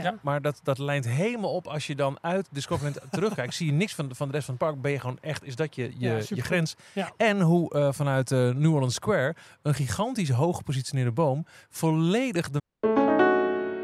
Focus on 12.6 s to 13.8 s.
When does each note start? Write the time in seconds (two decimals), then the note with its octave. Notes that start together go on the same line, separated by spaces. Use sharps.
12.83 A3
12.96 C#4
13.08 D#4
13.19 F#4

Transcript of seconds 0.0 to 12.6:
Ja. Maar dat, dat lijnt helemaal op als je dan uit Discoveryland terugkijkt. Zie je niks van, van de rest van het park. Ben je gewoon echt, is dat je, je, Ja, je grens. Ja. En hoe eh, vanuit eh, New Orleans Square een gigantisch hoog gepositioneerde boom volledig de